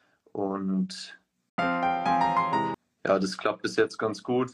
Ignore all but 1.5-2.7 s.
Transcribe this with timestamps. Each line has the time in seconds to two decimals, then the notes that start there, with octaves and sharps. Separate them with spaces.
1.58 F3 C4 F5
1.83 G5
2.06 F3 C4 G#5
2.21 A#5
2.37 C6
2.52 C3 E3 G#3 A#5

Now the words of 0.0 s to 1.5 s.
Und